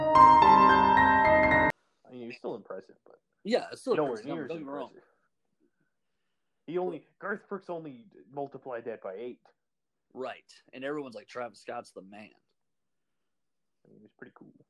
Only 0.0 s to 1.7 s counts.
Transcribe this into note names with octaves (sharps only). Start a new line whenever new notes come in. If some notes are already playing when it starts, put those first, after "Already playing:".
Already playing: D3 D#4 A#5
C4 C6
G3 A5
G3 G6
C4 A#6
D#4 C7
C7
D3 A#6